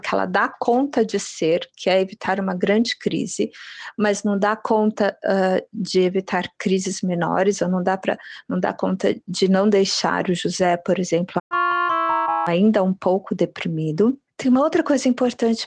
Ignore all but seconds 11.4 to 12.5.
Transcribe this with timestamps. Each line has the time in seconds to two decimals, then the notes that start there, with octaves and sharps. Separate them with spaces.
11.52 F4 C#6
11.71 C6
11.89 E4 C6
12.09 A#5
12.28 E4 G#5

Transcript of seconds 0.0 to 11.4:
que ela dá conta de ser, que é evitar uma grande crise, mas não dá conta uh, de evitar crises menores, ou não dá para não dá conta de não deixar o José, por exemplo,